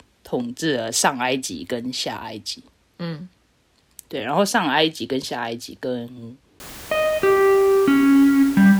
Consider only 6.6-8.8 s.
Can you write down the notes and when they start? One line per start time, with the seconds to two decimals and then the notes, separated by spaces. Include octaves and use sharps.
6.91 D#5
7.23 G4
7.88 C#4
8.57 G3